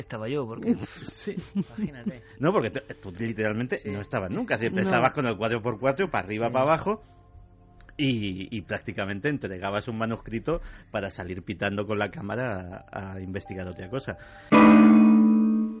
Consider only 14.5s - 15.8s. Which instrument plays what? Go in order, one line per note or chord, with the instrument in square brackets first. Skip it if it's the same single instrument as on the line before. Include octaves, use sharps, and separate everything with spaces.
[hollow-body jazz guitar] A3 D4 D#4 B4